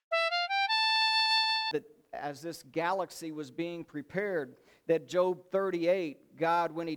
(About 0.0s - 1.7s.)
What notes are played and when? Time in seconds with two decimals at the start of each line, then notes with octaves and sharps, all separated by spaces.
0.11 E5
0.30 F5
0.49 G5
0.68 A5